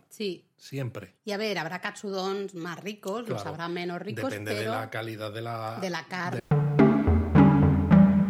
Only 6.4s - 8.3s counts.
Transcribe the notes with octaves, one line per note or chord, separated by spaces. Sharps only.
D3
A3 C#4 G4
E2
D3 G3 C#4 G4
F2
E3 G3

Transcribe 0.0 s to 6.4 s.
Sí. Siempre. Y a ver, habrá katsudons más ricos, los habrá menos ricos, Depende pero... de la calidad de la, de la carne.